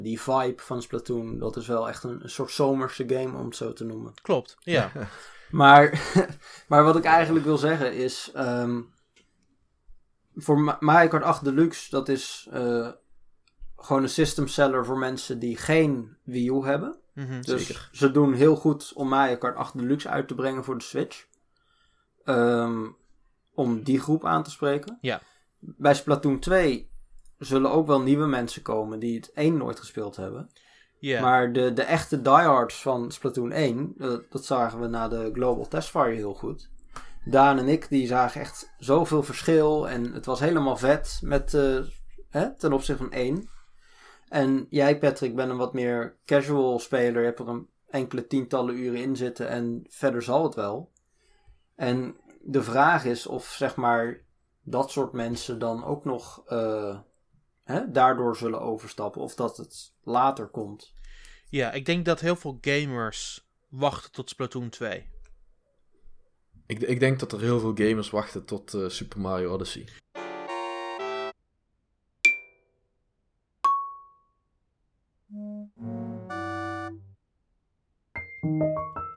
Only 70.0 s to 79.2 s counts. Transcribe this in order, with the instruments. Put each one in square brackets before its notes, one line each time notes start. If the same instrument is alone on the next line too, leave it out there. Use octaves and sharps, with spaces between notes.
[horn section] D3 F#3 D4 F4 G4 G#4
F4 A#4 C#5 G5 A#5
A2 G4 E5
[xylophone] D7
C#6
[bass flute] G#3
[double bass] A2 F#3 [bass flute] A#3
[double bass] G2 [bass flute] E4 [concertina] D5 F#5
[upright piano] C7
D#3
D#5
C#6
E6